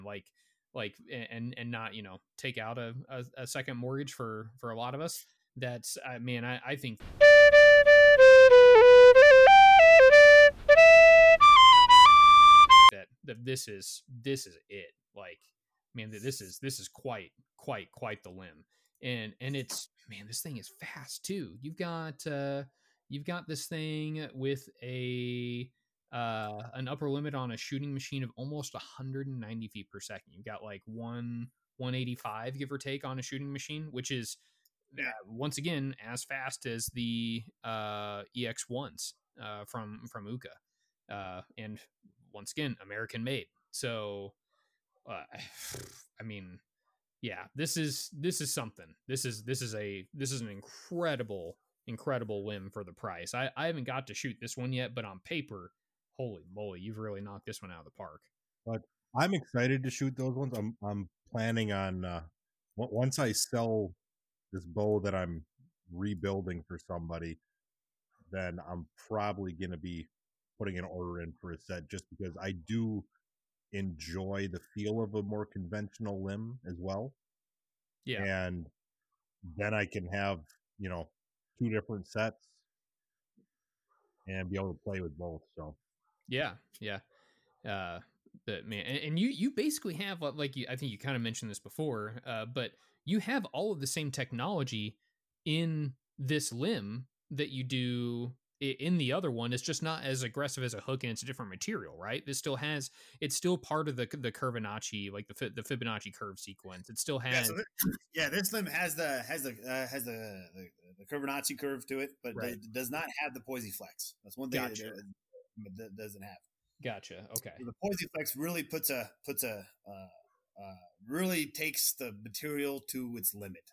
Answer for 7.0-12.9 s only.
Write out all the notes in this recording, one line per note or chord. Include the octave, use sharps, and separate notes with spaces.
D5
D5
D5
C5
B4
A4
B4
C5
D5
C5
G5
E5
C5
D5
D5
E5
D6
C6
B5
B5
D6
C6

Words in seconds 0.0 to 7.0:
like like and and not you know take out a, a, a second mortgage for for a lot of us that's i man i i think